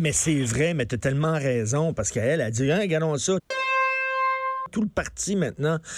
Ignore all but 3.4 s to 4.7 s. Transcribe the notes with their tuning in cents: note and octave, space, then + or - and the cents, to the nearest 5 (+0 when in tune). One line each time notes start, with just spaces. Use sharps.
C5 +10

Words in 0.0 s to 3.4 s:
Mais c'est vrai, mais tu as tellement raison, parce qu'elle a dit, hein, regardons ça,